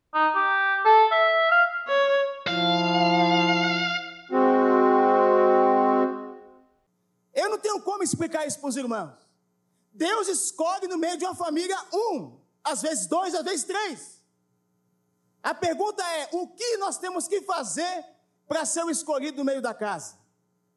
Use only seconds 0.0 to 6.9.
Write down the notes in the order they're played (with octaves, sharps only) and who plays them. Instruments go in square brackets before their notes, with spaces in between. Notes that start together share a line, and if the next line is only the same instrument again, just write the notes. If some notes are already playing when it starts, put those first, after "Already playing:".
[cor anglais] D#4
G4
A4
E5
F5
[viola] C#5
[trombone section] F3 E4 [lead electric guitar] F5
[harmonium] G#3 C4 F#4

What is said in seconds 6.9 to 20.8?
Eu não tenho como explicar isso para os irmãos. Deus escolhe no meio de uma família um, às vezes dois, às vezes três. A pergunta é: o que nós temos que fazer para ser o escolhido no meio da casa?